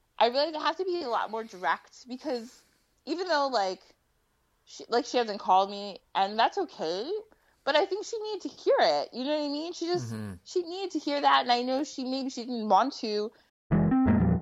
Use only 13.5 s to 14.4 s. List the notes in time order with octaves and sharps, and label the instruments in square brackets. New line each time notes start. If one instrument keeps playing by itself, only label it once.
[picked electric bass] F#1 E3 G#3
C4
F2 A2 G#3 A#3
E2 A#2 F3 G3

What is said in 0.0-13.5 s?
i realized i have to be a lot more direct because even though like she like she hasn't called me and that's okay but i think she needed to hear it you know what i mean she just Mhm. she needed to hear that and i know she maybe she didn't want to